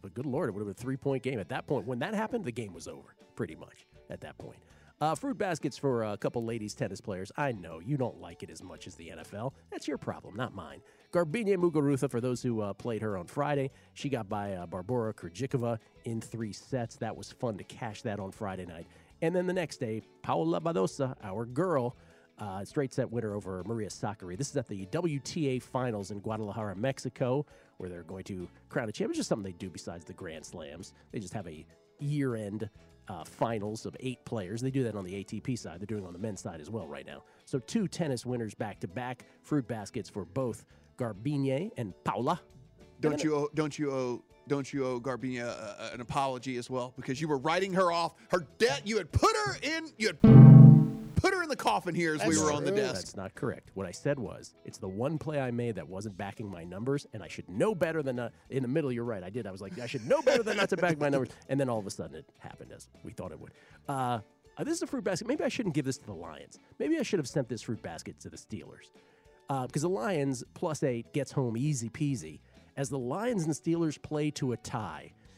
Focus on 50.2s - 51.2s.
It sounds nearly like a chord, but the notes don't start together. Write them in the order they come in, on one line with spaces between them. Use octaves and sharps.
A3 C3 D#3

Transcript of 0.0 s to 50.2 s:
But good lord, it would have been a three point game at that point. When that happened, the game was over, pretty much at that point. Uh, fruit baskets for a couple ladies tennis players. I know you don't like it as much as the NFL. That's your problem, not mine. Garbine Muguruza, for those who uh, played her on Friday, she got by uh, Barbara Krejcikova in three sets. That was fun to cash that on Friday night. And then the next day, Paula Badosa, our girl, uh, straight set winner over Maria Sakkari. This is at the WTA Finals in Guadalajara, Mexico, where they're going to crown a champion. It's just something they do besides the Grand Slams. They just have a year-end uh, finals of eight players. They do that on the ATP side. They're doing it on the men's side as well right now. So two tennis winners back-to-back. Fruit baskets for both Garbine and Paula. Don't you owe, don't you owe don't you owe Garbina uh, an apology as well because you were writing her off her debt you had put her in you had